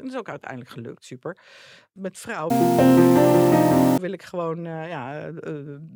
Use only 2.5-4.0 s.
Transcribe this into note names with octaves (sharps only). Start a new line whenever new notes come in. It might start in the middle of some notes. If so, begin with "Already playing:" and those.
Already playing: C3 A#3
F3
C3 C4
F3
C3 D4
F3
F3 D#4
C3